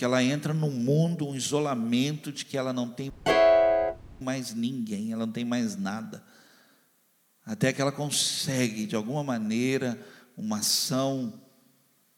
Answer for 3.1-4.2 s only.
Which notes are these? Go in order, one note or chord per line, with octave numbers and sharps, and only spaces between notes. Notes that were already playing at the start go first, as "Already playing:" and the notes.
E4 G#4 C5 C#5 E5 F#5